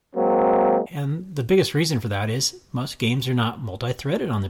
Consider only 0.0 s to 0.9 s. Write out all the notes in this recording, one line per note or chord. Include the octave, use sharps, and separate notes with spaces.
F#3 G#3 A#3 C4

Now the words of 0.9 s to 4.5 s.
And the biggest reason for that is most games are not multi threaded on the